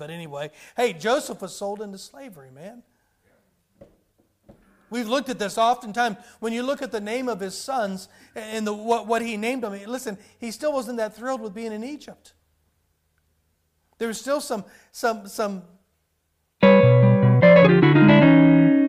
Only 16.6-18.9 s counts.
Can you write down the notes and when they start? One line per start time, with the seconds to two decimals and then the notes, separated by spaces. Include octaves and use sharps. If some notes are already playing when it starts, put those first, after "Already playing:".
16.63 G3 B4 C#5
16.83 B2
17.03 G3
17.23 B2
17.42 F3 C5 D5
17.56 B4 C#5
17.62 D3 G#4
17.69 F4 G4
17.82 D3 E4 F#4
17.95 D#4 F4
18.02 G#3
18.08 D4 E4
18.21 E3 C#4 D#4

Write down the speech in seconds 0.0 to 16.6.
But anyway, hey, Joseph was sold into slavery, man. We've looked at this oftentimes. When you look at the name of his sons and the, what, what he named them, listen, he still wasn't that thrilled with being in Egypt. There was still some, some, some